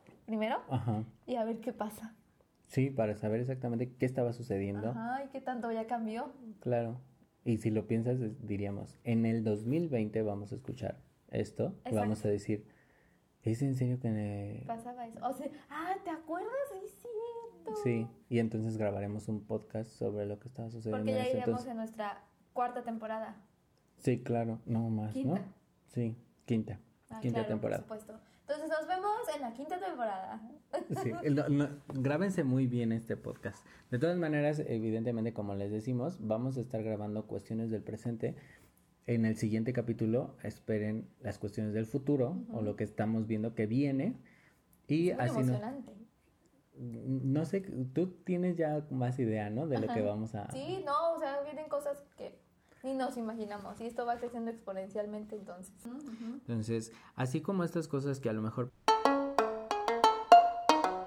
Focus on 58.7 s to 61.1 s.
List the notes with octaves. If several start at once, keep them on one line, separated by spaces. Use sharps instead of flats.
A4
C#4
A3
G#4
A#3
A4
F5
D#4
F#3